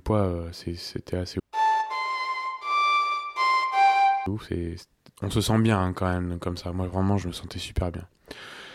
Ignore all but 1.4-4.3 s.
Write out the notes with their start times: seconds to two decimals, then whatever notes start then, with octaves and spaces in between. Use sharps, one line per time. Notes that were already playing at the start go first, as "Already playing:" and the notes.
1.55 A5
1.92 C6
2.64 D6
3.38 C6
3.74 G5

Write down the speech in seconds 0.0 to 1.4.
poids. C'était assez